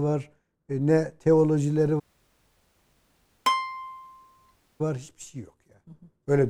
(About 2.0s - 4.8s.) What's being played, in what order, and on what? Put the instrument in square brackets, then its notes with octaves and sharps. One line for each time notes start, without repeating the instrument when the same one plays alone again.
[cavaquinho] C6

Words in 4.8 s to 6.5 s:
var, hiçbir şey yok yani. Böyle